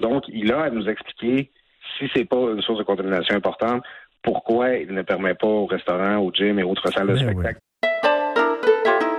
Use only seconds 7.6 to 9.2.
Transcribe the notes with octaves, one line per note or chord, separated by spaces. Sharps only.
E5
D4 C5 D5 A5
D4 E4 A#4
A4 B4
F4 G4 C#5 E5
D#4 E4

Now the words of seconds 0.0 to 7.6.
Donc, il a à nous expliquer si c'est pas une source de contamination importante, pourquoi il ne permet pas aux restaurants, aux gyms et autres salles de ben spectacle